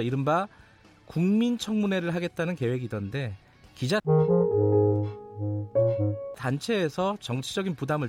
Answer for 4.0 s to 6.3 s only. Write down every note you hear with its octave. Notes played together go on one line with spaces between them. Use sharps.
D#3 G#4
A#4
F3 G#4
A#4
G#2 G#4
A#4
G#4
G#4
G#2
A#2 C#5
G#2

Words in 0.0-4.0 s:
이른바 국민청문회를 하겠다는 계획이던데 기자